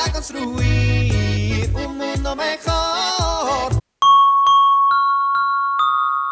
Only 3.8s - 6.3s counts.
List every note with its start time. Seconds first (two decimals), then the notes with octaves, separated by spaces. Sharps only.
4.02 C#6
4.47 C#6
4.91 F6
5.35 F6
5.79 D#6